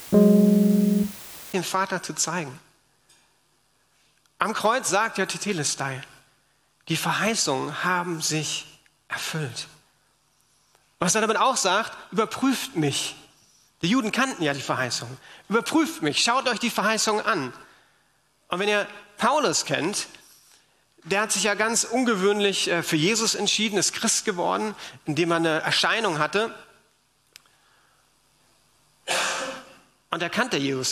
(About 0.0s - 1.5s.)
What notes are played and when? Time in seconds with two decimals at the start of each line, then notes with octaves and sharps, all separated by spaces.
0.13 F#3 G#3